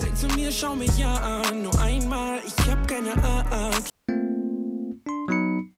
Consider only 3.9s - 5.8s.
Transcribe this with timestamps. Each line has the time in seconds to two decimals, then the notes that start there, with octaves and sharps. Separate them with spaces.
4.09 A3 A#3 C4 F4
5.06 D4 C6
5.28 F#3 B3 D#4 B5 C#7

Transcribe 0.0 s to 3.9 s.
Sag zu mir, schau mich ja an, nur einmal, ich hab keine Angst.